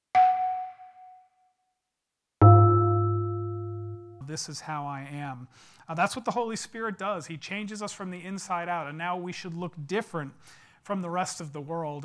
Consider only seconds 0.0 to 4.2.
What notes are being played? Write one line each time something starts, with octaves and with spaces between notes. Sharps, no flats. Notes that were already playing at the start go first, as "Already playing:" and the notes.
F#5
G#2 F4 F5 E6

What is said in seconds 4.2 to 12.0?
this is how I am? Uh, that's what the Holy Spirit does. He changes us from the inside out. And now we should look different from the rest of the world.